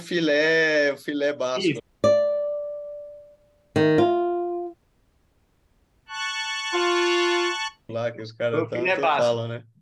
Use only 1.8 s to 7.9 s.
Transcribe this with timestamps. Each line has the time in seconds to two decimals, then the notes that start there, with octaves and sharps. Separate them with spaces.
2.04 D5
3.76 D#3
3.98 F4
6.09 A5 C#6 F#6
6.73 F4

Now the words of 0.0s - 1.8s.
filé, o filé basco isso.